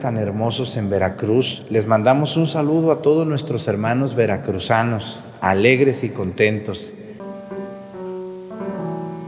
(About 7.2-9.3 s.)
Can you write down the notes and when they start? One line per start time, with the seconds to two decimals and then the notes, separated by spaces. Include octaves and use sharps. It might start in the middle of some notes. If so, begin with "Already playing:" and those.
Already playing: G3 A3
7.51 G3
7.94 F#3
8.50 A3
8.60 G3
8.69 F#3
8.78 E3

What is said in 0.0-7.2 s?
tan hermosos en Veracruz. Les mandamos un saludo a todos nuestros hermanos veracruzanos, alegres y contentos.